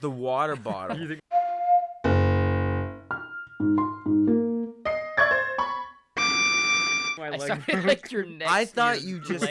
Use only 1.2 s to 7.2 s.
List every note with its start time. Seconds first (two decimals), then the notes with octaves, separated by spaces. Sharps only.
1.32 F5
2.04 F#1
3.11 F6
3.60 G#2
3.78 C6
4.06 G#2
4.27 A#3
4.85 D#5 C7
5.17 D5 E5 C#6 G#6 A6
5.31 C5
5.58 B5 C#6
6.19 D6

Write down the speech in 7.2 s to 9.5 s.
my I leg? sounded like your neck. I thought you just